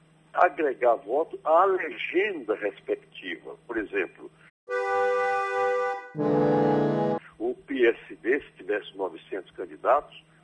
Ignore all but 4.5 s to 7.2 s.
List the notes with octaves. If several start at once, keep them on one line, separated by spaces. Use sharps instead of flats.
G4 B4
A#2 D3 E3 G#3